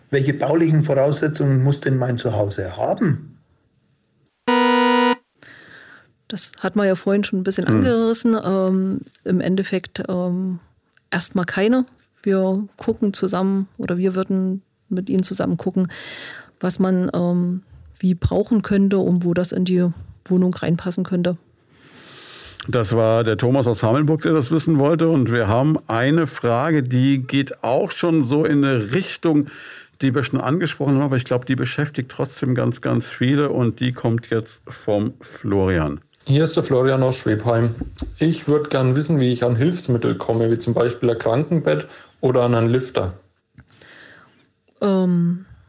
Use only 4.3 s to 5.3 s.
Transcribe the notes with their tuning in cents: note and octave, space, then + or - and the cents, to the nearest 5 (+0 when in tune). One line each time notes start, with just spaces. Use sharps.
B3 +0 A#4 +15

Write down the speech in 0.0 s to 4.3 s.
Welche baulichen Voraussetzungen muss denn mein Zuhause haben?